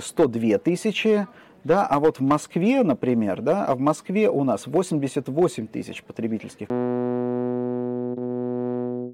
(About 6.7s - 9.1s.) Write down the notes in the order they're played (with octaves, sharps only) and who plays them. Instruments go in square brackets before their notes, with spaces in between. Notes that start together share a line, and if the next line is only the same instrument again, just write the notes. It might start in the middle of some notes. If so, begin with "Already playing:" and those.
Already playing: [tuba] B2
B2